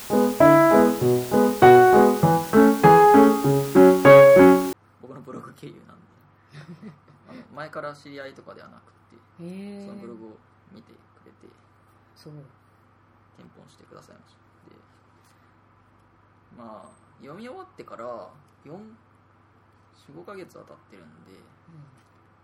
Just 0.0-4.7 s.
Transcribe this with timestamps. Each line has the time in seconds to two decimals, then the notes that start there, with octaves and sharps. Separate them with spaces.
0.10 G#3 B3
0.40 D3 E4 E5
0.71 G#3 B3
1.01 B2
1.31 G#3 B3
1.62 B2 F#4 F#5
1.93 G#3 B3
2.23 E3
2.53 A3 C#4
2.83 E3 G#4 G#5
3.14 A3 C#4
3.44 C#3
3.75 F#3 C#4
4.05 C#3 C#5 C#6
4.36 F#3 C#4